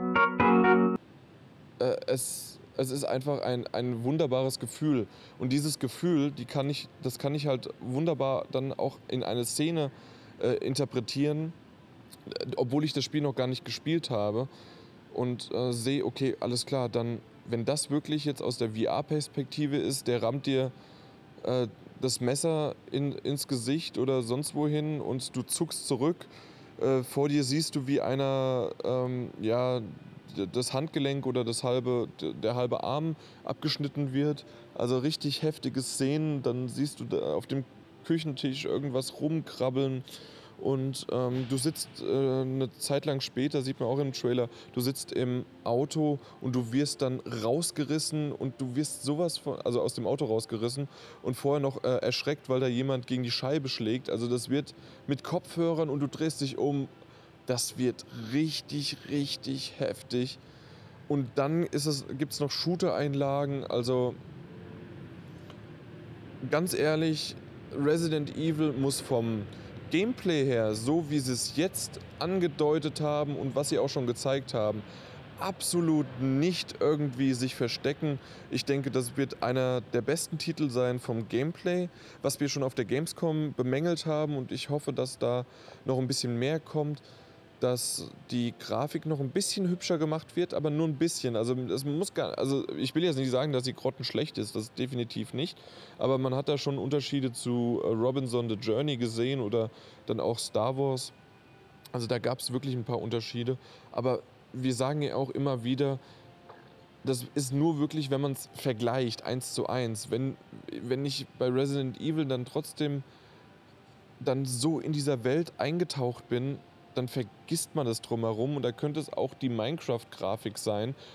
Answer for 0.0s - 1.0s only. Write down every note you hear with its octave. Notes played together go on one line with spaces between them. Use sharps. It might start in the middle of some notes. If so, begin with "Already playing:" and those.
Already playing: F#3 B3
A#4 C#5
F#3 A#3 C#4 G#4 B4
F#4 A#4